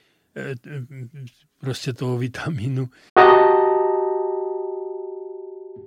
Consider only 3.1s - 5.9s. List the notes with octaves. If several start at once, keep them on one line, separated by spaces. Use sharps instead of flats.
F#4 G4 D#5 G5 A5 A#5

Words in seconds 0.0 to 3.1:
e, proste toho vitamínu